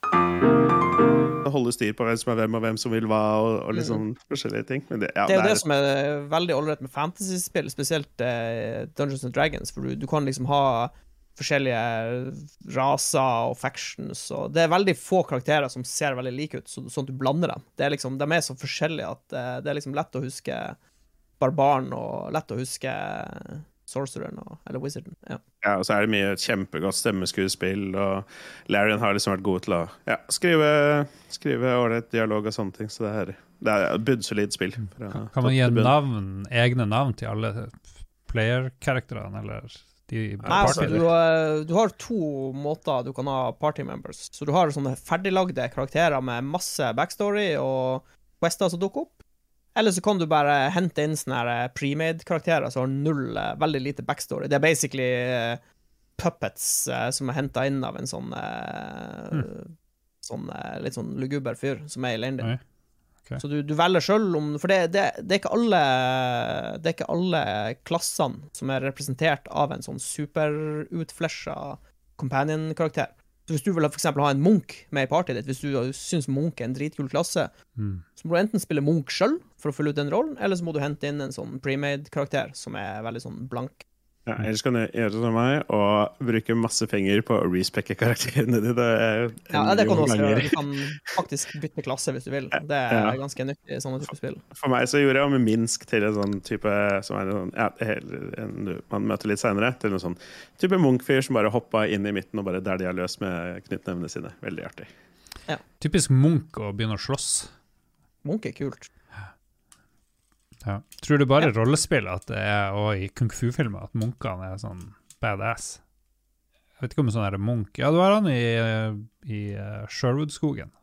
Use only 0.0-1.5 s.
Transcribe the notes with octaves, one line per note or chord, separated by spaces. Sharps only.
D#6
F2 D6
C3 D#3 A#3
F2 D6
C6
D6
C3 D#3 A#3